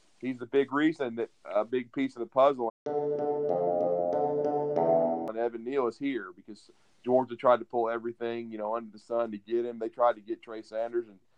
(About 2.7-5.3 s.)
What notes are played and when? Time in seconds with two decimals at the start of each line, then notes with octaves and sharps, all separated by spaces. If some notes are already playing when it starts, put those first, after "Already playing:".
2.86 D3
3.19 D3
3.49 F2
3.81 F2
4.13 D3
4.45 D3
4.76 E2